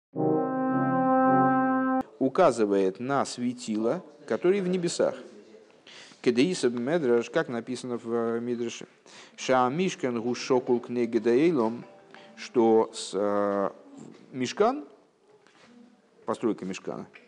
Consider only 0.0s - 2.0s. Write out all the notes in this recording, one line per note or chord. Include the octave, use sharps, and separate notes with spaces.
C3 D#3 F#3 C4
C#3 F3 G#3
C#3 F#3